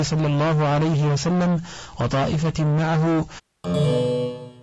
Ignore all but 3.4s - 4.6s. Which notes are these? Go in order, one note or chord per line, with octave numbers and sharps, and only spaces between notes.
F2
D3
B2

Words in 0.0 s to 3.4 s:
صلى الله عليه وسلم وطائفة معه